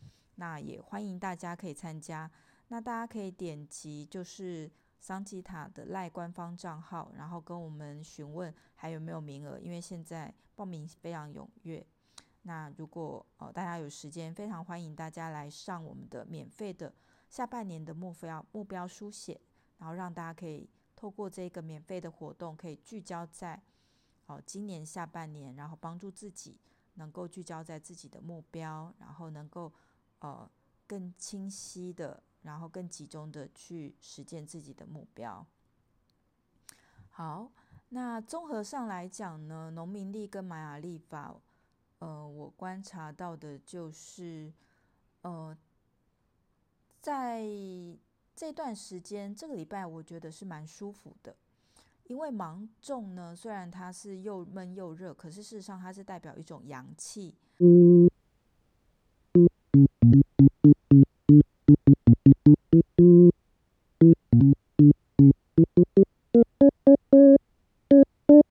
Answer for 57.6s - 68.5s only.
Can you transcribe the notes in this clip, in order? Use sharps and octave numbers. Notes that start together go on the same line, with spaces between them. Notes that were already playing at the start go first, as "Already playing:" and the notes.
Already playing: F3
F3
C#3
A#2
C#3
C#3
D3
C#3
D3
D3
C#3
A#2
C#3
D3
E3
F3
E3
A#2
C#3
D3
C#3
E3
F3
G3
A#3
C#4
C#4
C#4
C#4
D4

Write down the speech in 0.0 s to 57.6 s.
那也欢迎大家可以参加。那大家可以点击就是。桑吉塔的赖官方账号，然后跟我们询问还有没有名额，因为现在报名非常踊跃。那如果呃大家有时间，非常欢迎大家来上我们的免费的下半年的目标目标书写，然后让大家可以透过这个免费的活动，可以聚焦在哦、今年下半年，然后帮助自己能够聚焦在自己的目标，然后能够呃更清晰的。然后更集中的去实践自己的目标。好，那综合上来讲呢，农民历跟玛雅历法，呃，我观察到的就是，呃，在这段时间，这个礼拜我觉得是蛮舒服的，因为芒种呢，虽然它是又闷又热，可是事实上它是代表一种阳气，